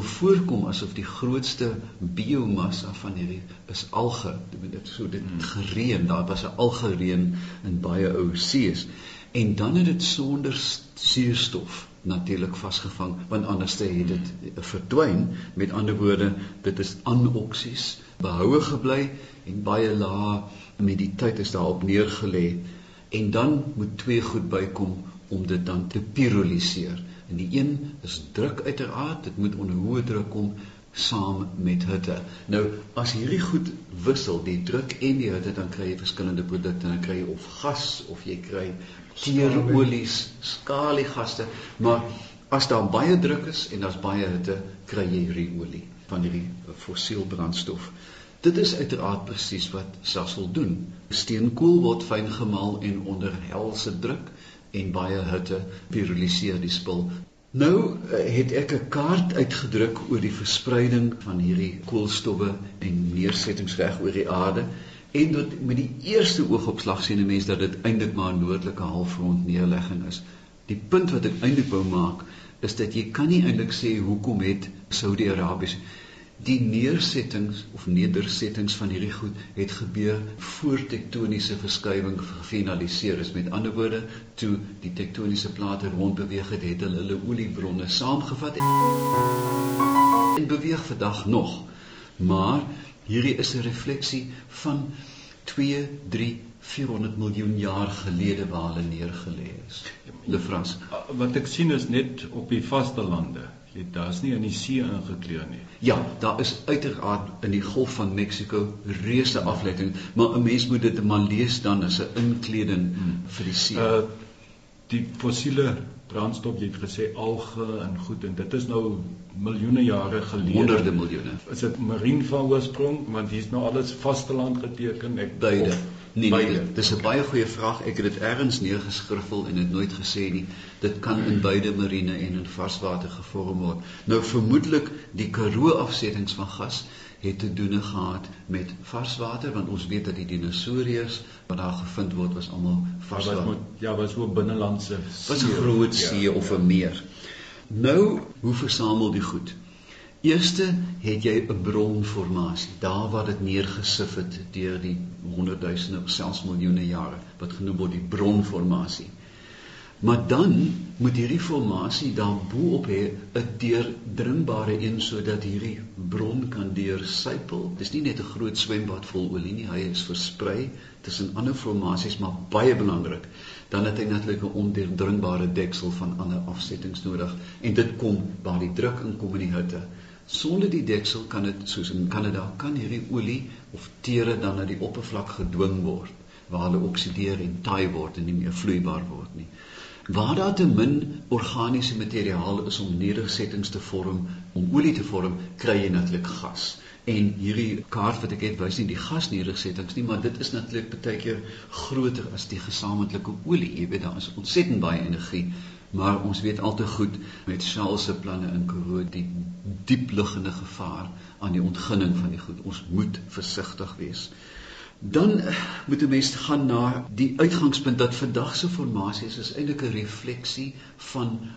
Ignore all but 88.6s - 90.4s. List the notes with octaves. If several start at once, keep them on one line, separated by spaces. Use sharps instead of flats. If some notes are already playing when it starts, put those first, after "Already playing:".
Already playing: C#3 B5
B3
B2
C#4
C#4 C#6
B5
A#3 C#6